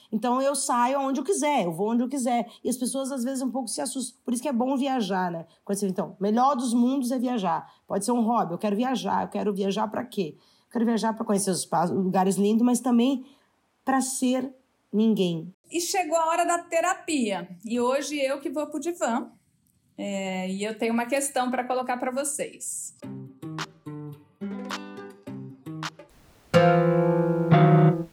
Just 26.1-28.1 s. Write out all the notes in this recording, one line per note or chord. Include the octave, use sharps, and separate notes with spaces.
E3 F3
D#3 F#3 F5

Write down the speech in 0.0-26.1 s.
Então eu saio onde eu quiser, eu vou onde eu quiser. E as pessoas às vezes um pouco se assustam. Por isso que é bom viajar, né? Quando você, então, melhor dos mundos é viajar. Pode ser um hobby. Eu quero viajar. Eu quero viajar para quê? Eu quero viajar para conhecer os lugares lindos, mas também para ser ninguém. E chegou a hora da terapia. E hoje eu que vou pro divã é, e eu tenho uma questão para colocar para vocês.